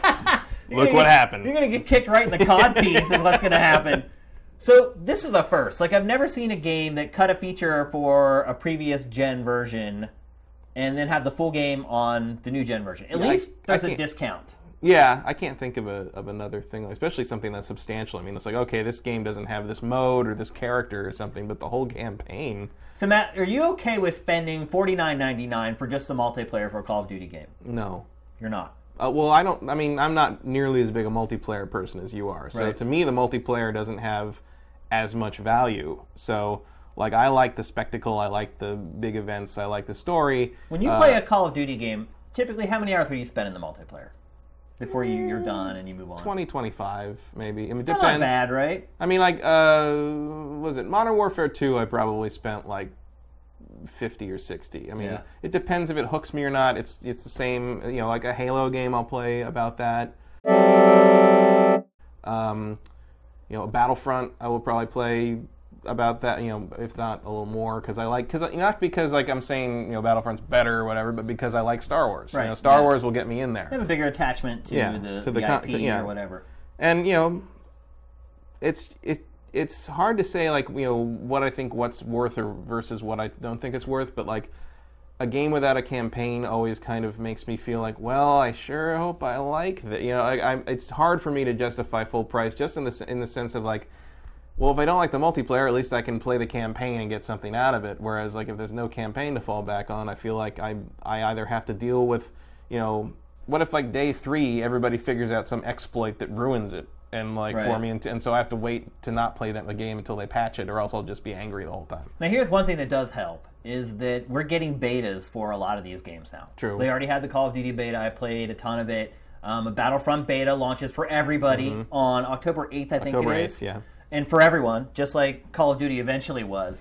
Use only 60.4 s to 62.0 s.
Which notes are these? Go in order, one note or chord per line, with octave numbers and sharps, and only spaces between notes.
F#3 G3 C4 A4 D5 E5